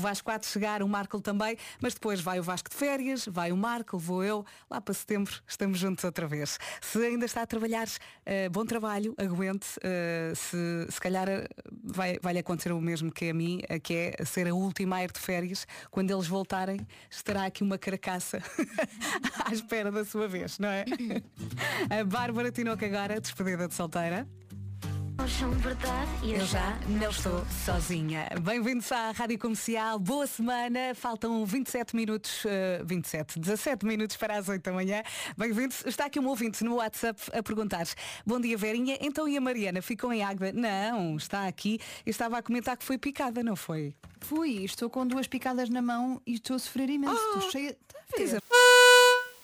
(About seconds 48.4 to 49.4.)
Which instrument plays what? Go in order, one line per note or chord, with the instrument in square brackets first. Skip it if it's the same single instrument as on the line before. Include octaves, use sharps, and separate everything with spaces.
[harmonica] B4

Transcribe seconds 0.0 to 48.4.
Vasco há de chegar, o Marco também, mas depois vai o Vasco de férias, vai o Marco, vou eu. Lá para setembro estamos juntos outra vez. Se ainda está a trabalhar, uh, bom trabalho, aguente. Uh, se, se calhar uh, vai, vai-lhe acontecer o mesmo que a mim, que é ser a última a ir de férias. Quando eles voltarem, estará aqui uma carcaça à espera da sua vez, não é? A Bárbara Tinoca agora, despedida de solteira. Eu já não estou sozinha. Bem-vindos à Rádio Comercial. Boa semana. Faltam 27 minutos, eh, 27, 17 minutos para as 8 da manhã. Bem-vindos. Está aqui um ouvinte no WhatsApp a perguntar Bom dia, Verinha. Então e a Mariana? Ficou em Águeda? Não, está aqui. Eu estava a comentar que foi picada, não foi? Fui, estou com duas picadas na mão e estou a sofrer imenso. estou cheia. Tá tens a